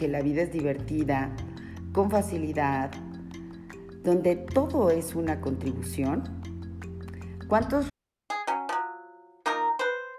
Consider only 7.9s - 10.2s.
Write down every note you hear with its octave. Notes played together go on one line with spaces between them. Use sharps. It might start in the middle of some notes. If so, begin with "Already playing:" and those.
G#4
F#3 C#4
F3 F#3
A#3 D#4 F4 A#4
B4 C5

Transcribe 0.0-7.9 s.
que la vida es divertida, con facilidad, donde todo es una contribución? ¿Cuántos